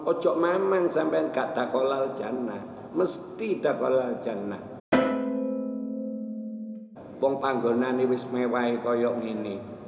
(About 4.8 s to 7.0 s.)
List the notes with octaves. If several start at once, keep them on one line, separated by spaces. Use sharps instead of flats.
G#3 A3 C4 B4 C5 E5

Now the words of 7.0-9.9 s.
Wong panggonane wis mewah kaya ngene.